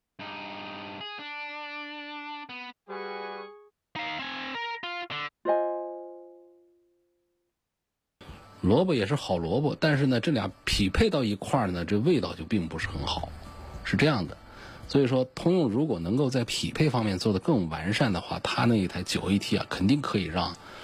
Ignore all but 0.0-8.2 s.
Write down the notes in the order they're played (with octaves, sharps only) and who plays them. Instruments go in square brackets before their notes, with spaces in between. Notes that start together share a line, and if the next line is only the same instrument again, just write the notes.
[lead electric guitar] G2 D#4
G#4
D4
B3
[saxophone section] G3 [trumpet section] F#4 B4 G#5 [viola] G#4 C#6
[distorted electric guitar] D#4 F5
C4 G#5
A#4
F4
D3
[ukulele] F4 C5 D#5 G#5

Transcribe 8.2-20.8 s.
萝卜也是好萝卜，但是呢，这俩匹配到一块儿呢，这味道就并不是很好，是这样的。所以说，通用如果能够在匹配方面做得更完善的话，它那一台九 AT 啊，肯定可以让